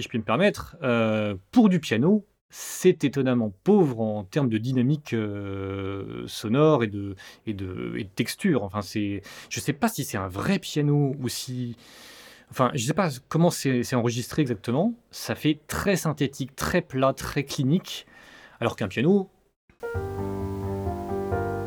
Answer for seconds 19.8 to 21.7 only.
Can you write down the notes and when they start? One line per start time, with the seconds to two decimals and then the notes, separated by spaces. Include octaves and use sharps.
19.83 A#4
19.94 G1 G4
20.18 G2 G3
20.40 G1
20.62 G2 G3
20.86 G1 F4
21.09 G2 G3 G4
21.31 G1 F4 A#4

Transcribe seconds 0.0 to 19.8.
je puis me permettre, euh, pour du piano, c'est étonnamment pauvre en termes de dynamique euh, sonore et de, texture. Enfin, je sais pas si c'est un vrai piano ou si. Enfin, je sais pas comment c'est enregistré exactement. Ça fait très synthétique, très plat, très clinique. Alors qu'un piano,